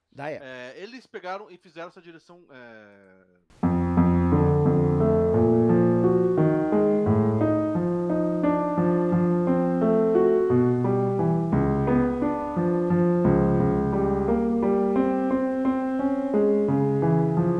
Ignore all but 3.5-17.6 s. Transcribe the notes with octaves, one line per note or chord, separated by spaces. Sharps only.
F2
F2
D3
F2
A3
A#2
F3
F#4
D#3
G#3
A2
D#4
F3
D#4
D4
F3
F3
C4
A3
F#4
B2
G3
E3
C#2
B3
D4
F3
F3
C#2
C#2
G3
A#3
G3
C4
C4
C4
C#4
G#3
C#3
E3
F3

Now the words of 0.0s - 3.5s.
Da época. É, eles pegaram e fizeram essa direção é,